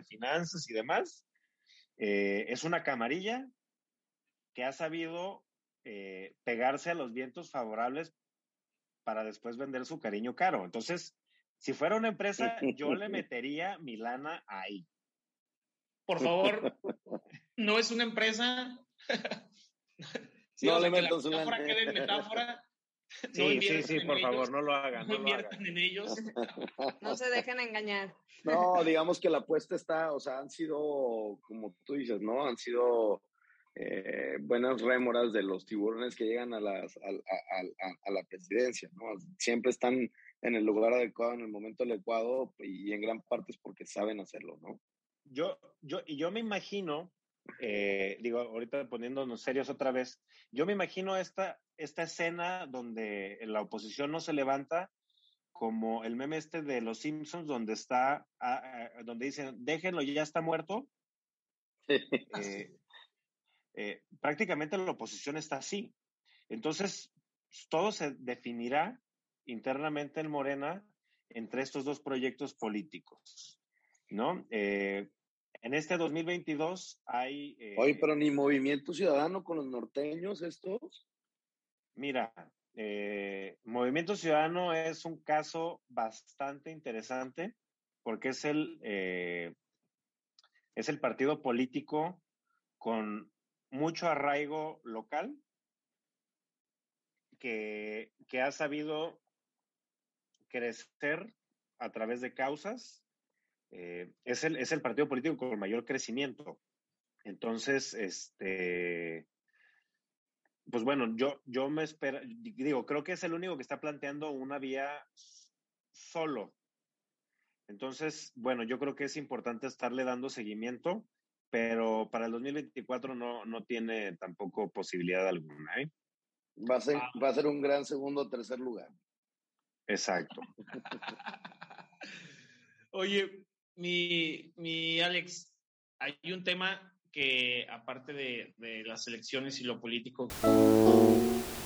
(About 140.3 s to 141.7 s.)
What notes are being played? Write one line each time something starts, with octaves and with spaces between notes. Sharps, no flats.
A2 C#4 E5
A#3 F4 F#4